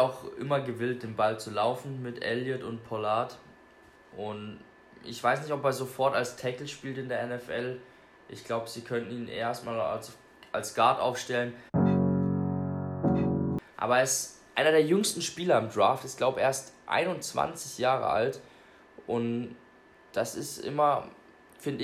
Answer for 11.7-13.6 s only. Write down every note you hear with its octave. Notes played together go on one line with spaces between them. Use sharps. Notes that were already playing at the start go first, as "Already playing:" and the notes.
F#2 C#3 F#3 A#3
E2 C#3 F#3 A#3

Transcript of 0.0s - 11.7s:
auch immer gewillt, den Ball zu laufen mit Elliott und Pollard und ich weiß nicht, ob er sofort als Tackle spielt in der NFL. Ich glaube, sie könnten ihn erstmal als, als Guard aufstellen,